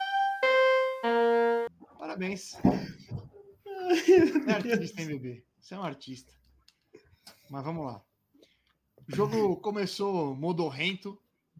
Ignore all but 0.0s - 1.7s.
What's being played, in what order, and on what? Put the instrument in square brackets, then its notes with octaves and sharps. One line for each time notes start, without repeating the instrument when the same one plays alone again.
[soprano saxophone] G5
C5
A#3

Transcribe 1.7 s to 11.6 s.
Parabéns. É artista, hein, bebê? Você é um artista. Mas vamos lá. O jogo começou modorrento.